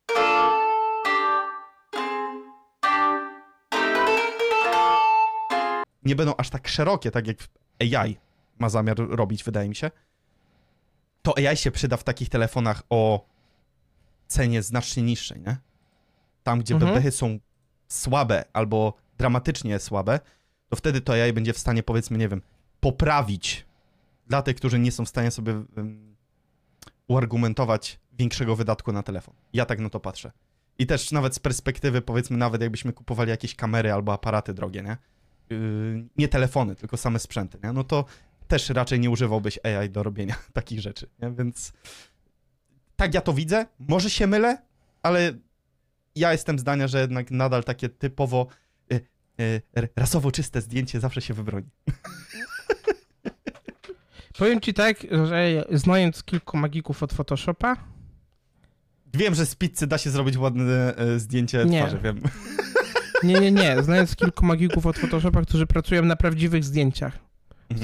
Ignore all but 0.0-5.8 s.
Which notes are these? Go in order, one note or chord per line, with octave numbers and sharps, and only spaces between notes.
A#4
A#3 D4 F4 A4
D4 G4
C4 F4 G#4
D4 G4
A3 C4 D#4 G4 A#4
B4
A4
A#4
A#4
A4
A#3 D4 F4
A4
C4 F4 G#4